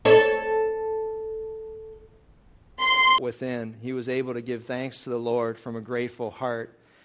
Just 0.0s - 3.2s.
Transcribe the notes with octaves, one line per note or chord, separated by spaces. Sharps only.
A4 C#5
C6